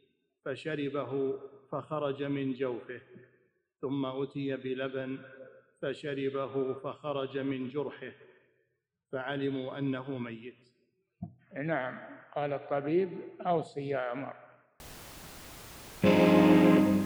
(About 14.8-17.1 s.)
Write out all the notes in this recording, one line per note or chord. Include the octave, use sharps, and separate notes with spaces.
G2 F3 G3 C4 D4 D#4 G#4 C5